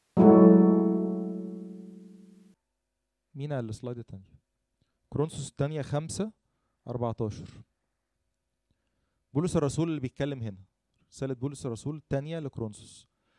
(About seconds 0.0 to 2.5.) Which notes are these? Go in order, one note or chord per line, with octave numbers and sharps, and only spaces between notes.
F#3 G#3 A3 E4 F#4 A4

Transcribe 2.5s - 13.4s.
مين السلايد التانية كرونسوس التانية خمسة 14 بولس الرسول اللي بيتكلم هنا. رسالة بولس الرسول الثانية لكرونسوس